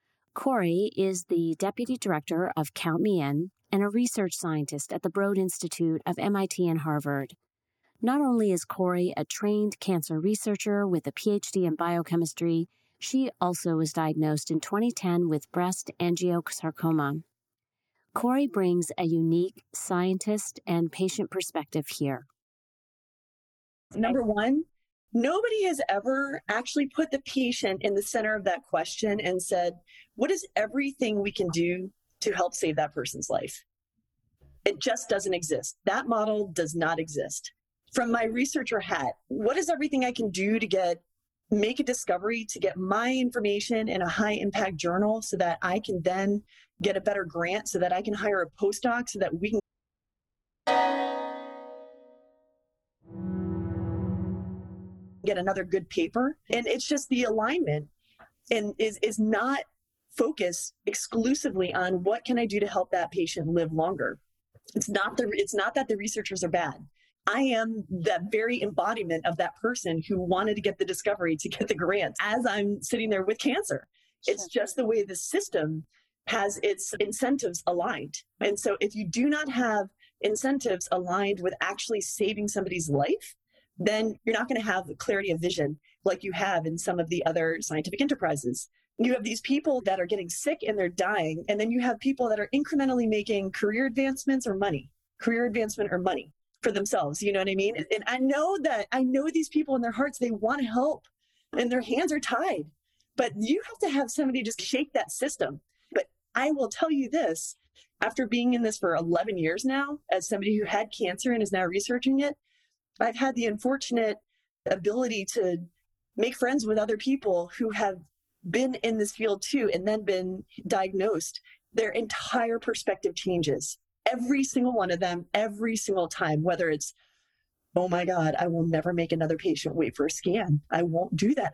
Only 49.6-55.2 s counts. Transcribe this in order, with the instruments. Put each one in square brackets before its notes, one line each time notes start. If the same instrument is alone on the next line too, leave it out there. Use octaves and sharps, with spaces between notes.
[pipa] B3 C#4 D#4
[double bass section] E2 G2 A#2 E3 F#3